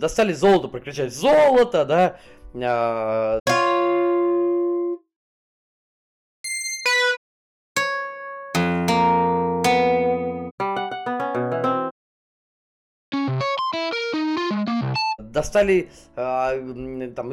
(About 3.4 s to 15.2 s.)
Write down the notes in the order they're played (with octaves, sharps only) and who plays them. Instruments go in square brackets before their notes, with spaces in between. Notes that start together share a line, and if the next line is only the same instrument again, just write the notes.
[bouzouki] F4 C#5
[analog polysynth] C7
B4
[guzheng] C#5
F2
A#3
B3
[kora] G3
F#5
F#5
B3
C#4
B2
E3
C4
[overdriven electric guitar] C#4
C3
C#5
C6
E4
A#4
D#4
F4
G#3
A#3
C2
A5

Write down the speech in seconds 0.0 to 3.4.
достали золото, прокричать «Золото!», да, а,